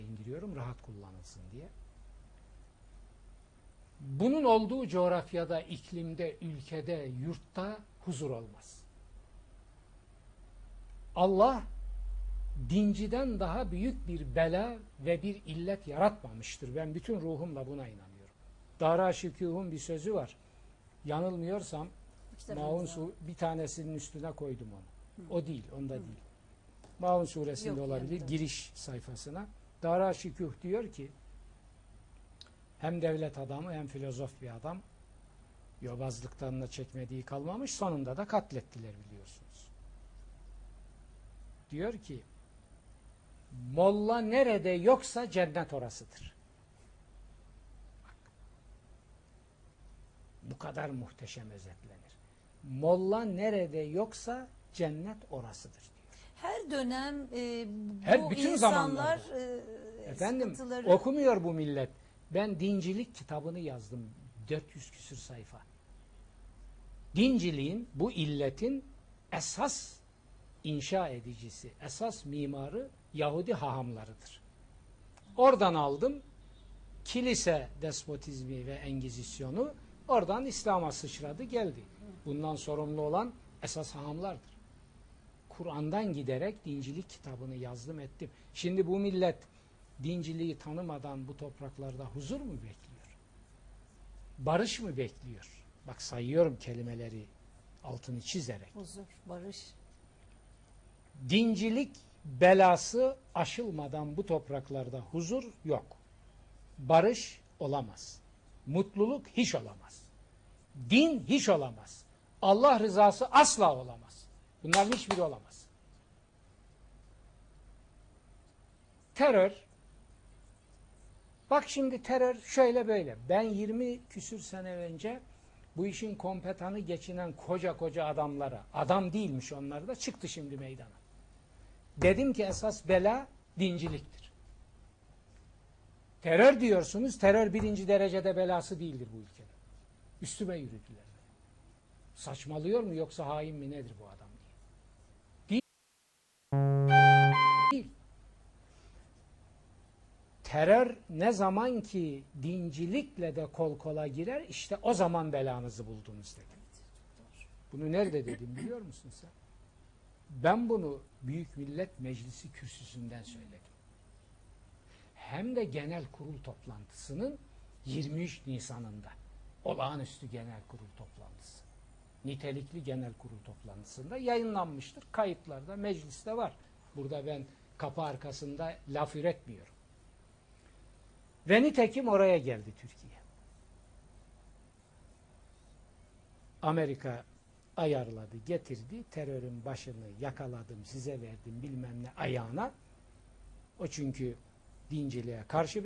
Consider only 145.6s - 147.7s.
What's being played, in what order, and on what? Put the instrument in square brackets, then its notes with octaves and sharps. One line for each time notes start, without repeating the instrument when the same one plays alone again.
[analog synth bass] C#3
[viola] G5
C6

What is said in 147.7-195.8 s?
Değil. terör ne zaman ki dincilikle de kol kola girer işte o zaman belanızı buldunuz dedi. Bunu nerede dedim biliyor musun sen? Ben bunu Büyük Millet Meclisi kürsüsünden söyledim. Hem de genel kurul toplantısının 23 Nisan'ında. Olağanüstü genel kurul toplantısı. Nitelikli genel kurul toplantısında yayınlanmıştır. Kayıtlarda mecliste var. Burada ben kapı arkasında laf üretmiyorum. Ve nitekim oraya geldi Türkiye. Amerika ayarladı, getirdi. Terörün başını yakaladım, size verdim bilmem ne ayağına. O çünkü dinciliğe karşı